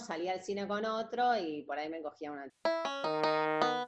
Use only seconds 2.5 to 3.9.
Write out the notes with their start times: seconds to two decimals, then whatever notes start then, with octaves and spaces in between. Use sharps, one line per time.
2.65 E4
2.85 C#4
3.04 D#3 D#4
3.23 D#4
3.62 B3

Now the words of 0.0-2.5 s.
salía al cine con otro y por ahí me cogía una